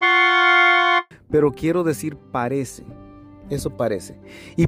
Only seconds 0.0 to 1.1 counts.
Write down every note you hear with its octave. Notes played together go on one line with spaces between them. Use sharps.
F4 F5 F#5 C6 C#6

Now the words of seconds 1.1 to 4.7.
pero quiero decir parece, eso parece. Y